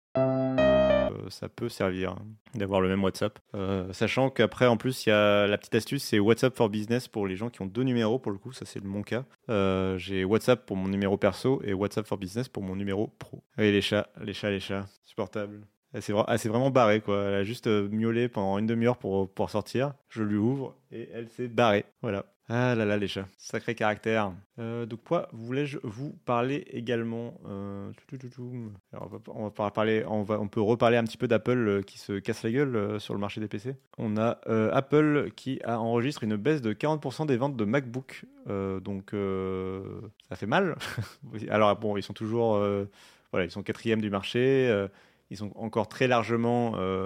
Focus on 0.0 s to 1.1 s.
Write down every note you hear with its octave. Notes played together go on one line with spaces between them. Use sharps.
C3 E5
C2 D#5
D5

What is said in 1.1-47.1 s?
ça peut servir hein, d'avoir le même WhatsApp. Sachant qu'après, en plus, il y a la petite astuce, c'est WhatsApp for Business pour les gens qui ont deux numéros. Pour le coup, ça c'est mon cas. Euh, J'ai WhatsApp pour mon numéro perso et WhatsApp for Business pour mon numéro pro. Et les chats, les chats, les chats, supportable. Elle s'est vraiment barrée, quoi. Elle a juste euh, miaulé pendant une demi-heure pour pouvoir sortir. Je lui ouvre et elle s'est barrée. Voilà. Ah là là, les chats. Sacré caractère. Euh, donc, quoi voulais-je vous parler également euh. Alors, on, va, parler, on, va, on peut reparler un petit peu d'Apple euh, qui se casse la gueule euh, sur le marché des PC. On a Apple qui a enregistré une baisse de 40% des ventes de MacBook. Donc, ça fait mal. Alors, bon, ils sont toujours. voilà, ils sont quatrième du marché. ils sont encore très largement,